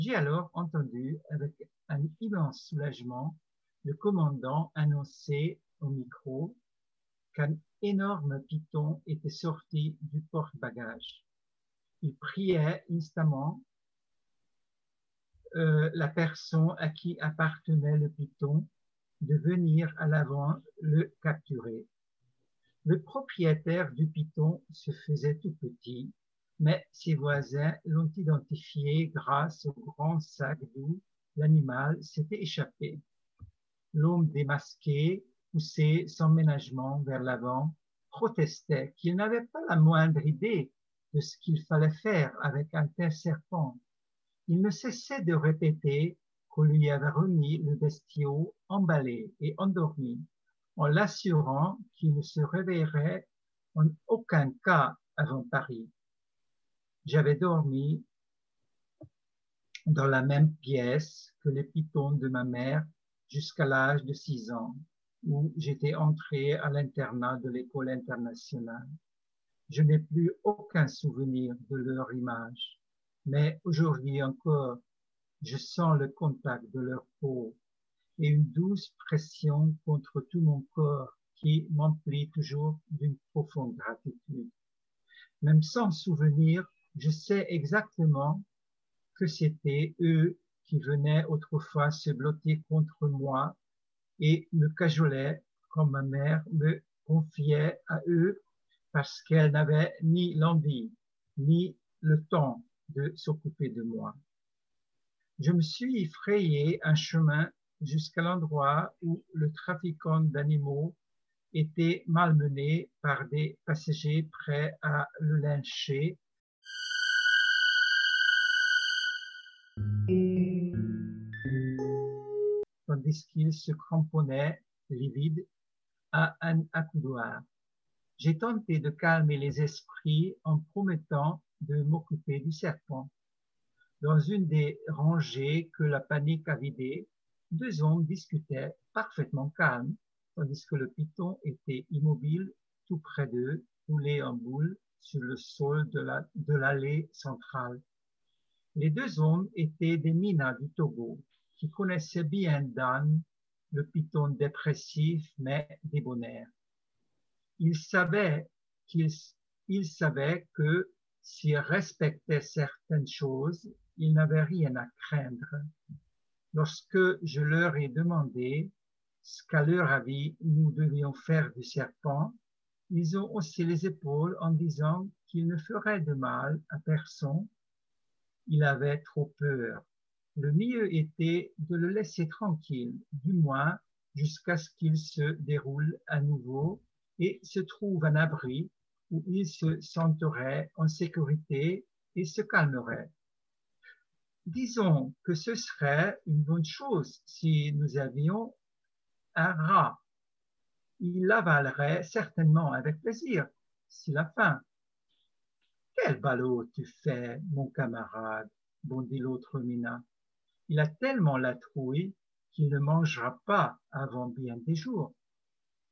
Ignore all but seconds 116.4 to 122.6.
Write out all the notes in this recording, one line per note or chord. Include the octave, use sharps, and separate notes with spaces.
F#6 G6
G#2
F#3
F3
A2
A6
C3
G#4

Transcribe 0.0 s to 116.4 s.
J'ai alors entendu avec un immense soulagement le commandant annoncer au micro qu'un énorme python était sorti du porte-bagages. Il priait instamment euh, la personne à qui appartenait le python de venir à l'avant le capturer. Le propriétaire du python se faisait tout petit, mais ses voisins l'ont identifié grâce au grand sac d'où l'animal s'était échappé. L'homme démasqué, poussé sans ménagement vers l'avant, protestait qu'il n'avait pas la moindre idée de ce qu'il fallait faire avec un tel serpent. Il ne cessait de répéter qu'on lui avait remis le bestiau emballé et endormi, en l'assurant qu'il ne se réveillerait en aucun cas avant Paris. J'avais dormi dans la même pièce que les pitons de ma mère jusqu'à l'âge de six ans, où j'étais entré à l'internat de l'école internationale. Je n'ai plus aucun souvenir de leur image, mais aujourd'hui encore, je sens le contact de leur peau et une douce pression contre tout mon corps qui m'emplit toujours d'une profonde gratitude. Même sans souvenir, je sais exactement que c'était eux qui venaient autrefois se blotter contre moi et me cajolaient comme ma mère me confiait à eux parce qu'elle n'avait ni l'envie ni le temps de s'occuper de moi je me suis frayé un chemin jusqu'à l'endroit où le trafiquant d'animaux était malmené par des passagers prêts à le lyncher,